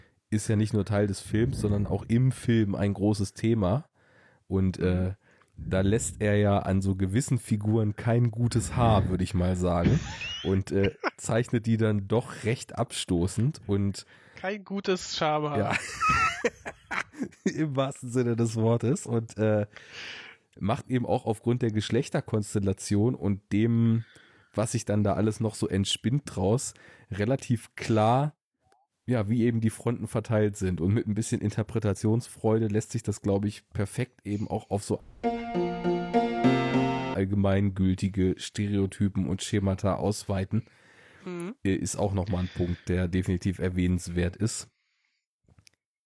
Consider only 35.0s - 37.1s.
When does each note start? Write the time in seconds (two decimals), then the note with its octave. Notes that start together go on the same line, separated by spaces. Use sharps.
35.24 A#3
35.54 F3
35.84 F3
36.14 A#3
36.44 C3
36.74 C3